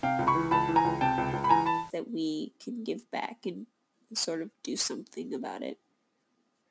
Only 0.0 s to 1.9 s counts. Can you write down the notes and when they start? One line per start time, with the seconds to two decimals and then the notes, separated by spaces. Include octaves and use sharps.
0.03 C3 F5 G5
0.19 C#2
0.27 B5 C#6
0.35 E3
0.51 C#2 A5 B5
0.68 E3
0.76 G#5 A#5
0.85 C#2
1.01 C3 G5 A5
1.18 C#2
1.33 C#2
1.44 B5
1.49 E3 G#5 A#5
1.66 A5 B5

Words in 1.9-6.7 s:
that we can give back and sort of do something about it.